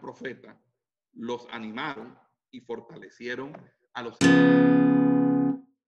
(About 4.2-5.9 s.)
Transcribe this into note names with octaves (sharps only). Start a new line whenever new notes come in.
C#3 F3 B3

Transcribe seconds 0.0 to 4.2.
profetas, los animaron y fortalecieron a los